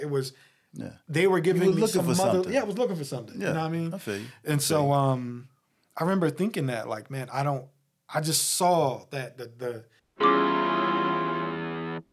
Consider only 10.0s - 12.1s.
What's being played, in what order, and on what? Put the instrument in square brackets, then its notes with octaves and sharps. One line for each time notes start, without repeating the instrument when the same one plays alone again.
[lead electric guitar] E2 [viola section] G3 C#4 E4 [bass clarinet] F4 [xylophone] G#4 D6